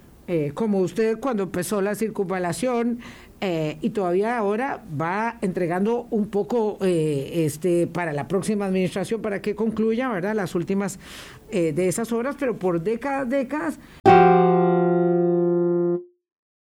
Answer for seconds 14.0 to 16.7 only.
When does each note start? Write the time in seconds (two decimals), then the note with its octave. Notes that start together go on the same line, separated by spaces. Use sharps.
14.06 F3 F#4 G4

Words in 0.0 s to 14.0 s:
eh, como usted cuando empezó la circunvalación eh, y todavía ahora va entregando un poco eh, este para la próxima administración para que concluya, ¿verdad? Las últimas de esas obras, pero por décadas, décadas,